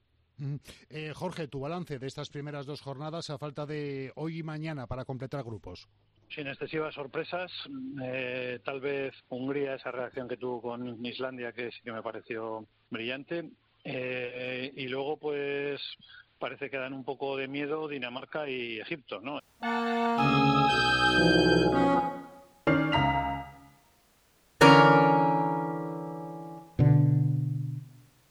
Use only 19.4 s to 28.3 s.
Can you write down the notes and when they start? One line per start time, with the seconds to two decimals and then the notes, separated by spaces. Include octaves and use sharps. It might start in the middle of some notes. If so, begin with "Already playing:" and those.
19.63 A#3 F#5 A5
20.18 D2 C#3 G#5 D#6 E6
20.69 B1 G6
21.18 E3 F3
21.72 F3 B3 C#4
22.67 D#3 C#4 D5 F6 C7
22.92 C#2 A#5 B6 F7
24.61 D3 E3 C#4 A#4
26.79 B2 D3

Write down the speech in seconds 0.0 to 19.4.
Mm. Eh, Jorge, tu balance de estas primeras dos jornadas a falta de hoy y mañana para completar grupos. Sin excesivas sorpresas, eh, tal vez Hungría, esa reacción que tuvo con Islandia, que sí que me pareció brillante. Eh, y luego, pues, parece que dan un poco de miedo Dinamarca y Egipto, ¿no?